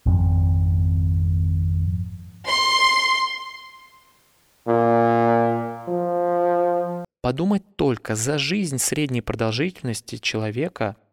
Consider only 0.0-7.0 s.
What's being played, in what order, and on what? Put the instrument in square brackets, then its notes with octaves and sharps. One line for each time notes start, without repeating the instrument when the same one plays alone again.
[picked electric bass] G#1 F2
[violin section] C6
[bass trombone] A#2
F3